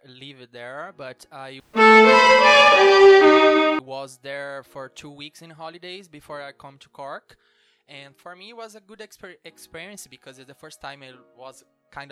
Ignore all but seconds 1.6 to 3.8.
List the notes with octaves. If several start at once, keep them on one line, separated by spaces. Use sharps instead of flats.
A3 A4
C5 B5
D5 G#5
G4
D#4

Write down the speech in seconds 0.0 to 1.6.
Leave it there, but I